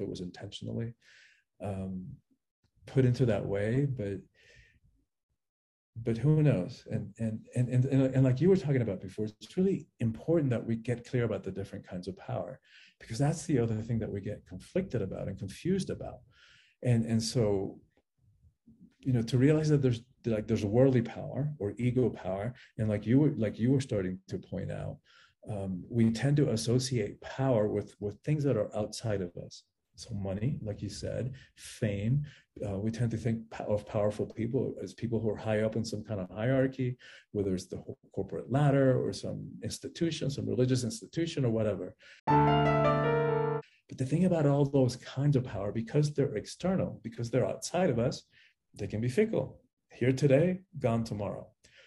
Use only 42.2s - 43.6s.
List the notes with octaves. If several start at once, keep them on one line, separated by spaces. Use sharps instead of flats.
D2 D3 A3 A5
F5
E5
D5
A#4
A4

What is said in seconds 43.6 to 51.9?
But the thing about all those kinds of power because they're external because they're outside of us they can be fickle. Here today, gone tomorrow.